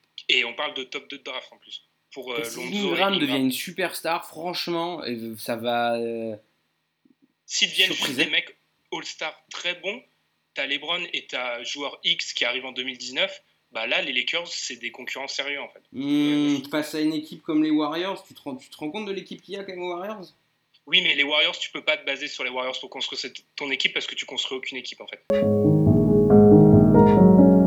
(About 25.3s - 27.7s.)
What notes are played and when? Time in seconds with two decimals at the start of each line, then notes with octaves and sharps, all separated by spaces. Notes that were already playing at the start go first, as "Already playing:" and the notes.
Already playing: G#3 C#5
25.42 G#2
25.64 D#3
25.86 A#1
26.07 G#3
26.30 G#2
26.51 D#3
26.73 A#1
26.94 G#2 A#4
27.17 F#3
27.38 C#4